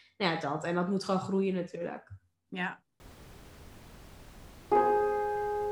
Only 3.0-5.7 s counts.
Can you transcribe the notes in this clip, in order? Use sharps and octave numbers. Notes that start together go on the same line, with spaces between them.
G#4 C5